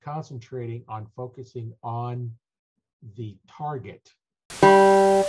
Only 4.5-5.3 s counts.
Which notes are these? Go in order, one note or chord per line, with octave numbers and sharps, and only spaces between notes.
G3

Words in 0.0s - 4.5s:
concentrating on focusing on the target,